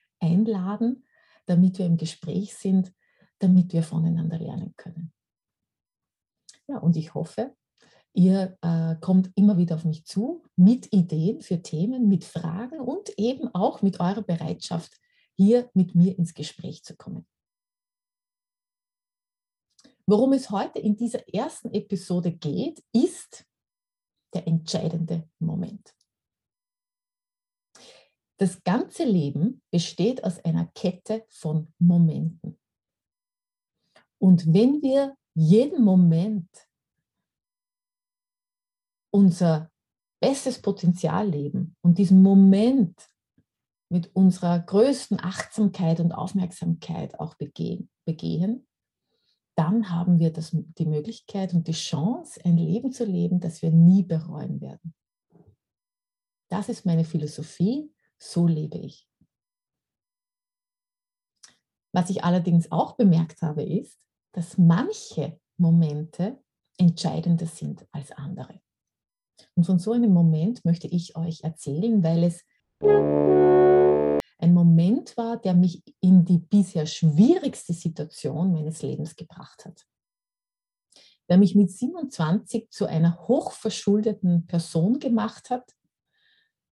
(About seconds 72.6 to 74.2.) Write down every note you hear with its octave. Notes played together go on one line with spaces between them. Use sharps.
D2 D3 G#4
F#4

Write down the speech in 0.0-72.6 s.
einladen, damit wir im Gespräch sind, damit wir voneinander lernen können. Ja, und ich hoffe, ihr äh, kommt immer wieder auf mich zu mit Ideen für Themen, mit Fragen und eben auch mit eurer Bereitschaft, hier mit mir ins Gespräch zu kommen. Worum es heute in dieser ersten Episode geht, ist der entscheidende Moment. Das ganze Leben besteht aus einer Kette von Momenten. Und wenn wir jeden Moment unser bestes Potenzial leben und diesen Moment mit unserer größten Achtsamkeit und Aufmerksamkeit auch begehen, begehen dann haben wir das, die Möglichkeit und die Chance, ein Leben zu leben, das wir nie bereuen werden. Das ist meine Philosophie, so lebe ich. Was ich allerdings auch bemerkt habe, ist, dass manche Momente entscheidender sind als andere. Und von so einem Moment möchte ich euch erzählen, weil es